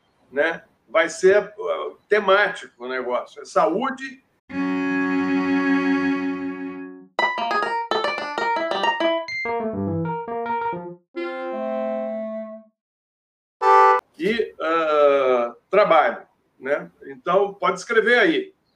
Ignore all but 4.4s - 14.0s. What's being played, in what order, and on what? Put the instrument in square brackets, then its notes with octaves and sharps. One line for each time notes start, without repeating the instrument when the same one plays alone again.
[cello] F#3 C#4
[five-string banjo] B5
A#3
G#4
A#4
A4
D5
D4
A#4
E4
G3
A#5
E4
[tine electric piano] C7
A#3
A3
G2
E3
A#4
A#3
A#4
A#4
F3
[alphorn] C4 [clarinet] F4
[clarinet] A3
[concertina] G4 A4 A5 [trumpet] B4